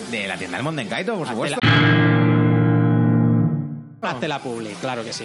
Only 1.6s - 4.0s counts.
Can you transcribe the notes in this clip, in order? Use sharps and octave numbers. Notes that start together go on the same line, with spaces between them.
A#2 D3 E3 A#3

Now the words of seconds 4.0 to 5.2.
La, hazte la publi, claro que sí.